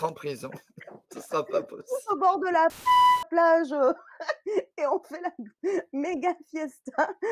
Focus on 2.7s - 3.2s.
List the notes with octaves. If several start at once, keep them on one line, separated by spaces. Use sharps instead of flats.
B5